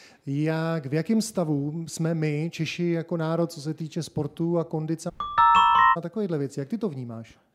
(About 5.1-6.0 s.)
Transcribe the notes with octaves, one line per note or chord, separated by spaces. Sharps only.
D6
A#5 D6 E6 A6
B5 C#6 E7
C6 A#6